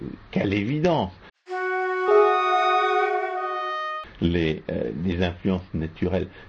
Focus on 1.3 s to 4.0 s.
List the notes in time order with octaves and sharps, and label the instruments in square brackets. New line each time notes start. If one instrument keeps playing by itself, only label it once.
[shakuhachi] F#4
[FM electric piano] G#4 E5 [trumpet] D#6
[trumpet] D#5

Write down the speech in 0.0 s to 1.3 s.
qu'à l'évidence,